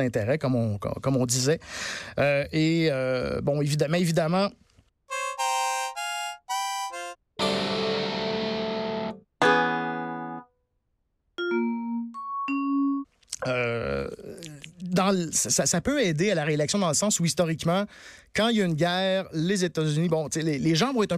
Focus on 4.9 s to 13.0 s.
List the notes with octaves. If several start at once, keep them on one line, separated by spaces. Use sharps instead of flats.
C5 C#5
C5 G5 A#5
F5 G#5
G5 B5
F4 C5
C2 F#3 A3 D4 A4 D6
E3 B3 C#4 G#4
F4
A#3
C#6
C#4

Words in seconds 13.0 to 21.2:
euh, dans ça, ça, peut aider à la réélection dans le sens où historiquement, quand il y a une guerre, les États-Unis, bon, les, les gens vont être un